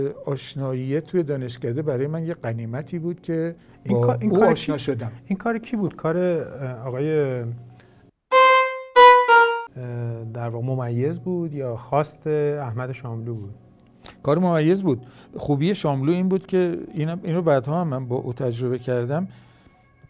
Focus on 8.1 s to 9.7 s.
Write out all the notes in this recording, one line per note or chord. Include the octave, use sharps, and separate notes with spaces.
C5
B4
A#4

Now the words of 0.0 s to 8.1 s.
آشنایی توی دانشکده برای من یه قنیمتی بود که این کار این آشنا شدم. این کار کی بود؟ کار آقای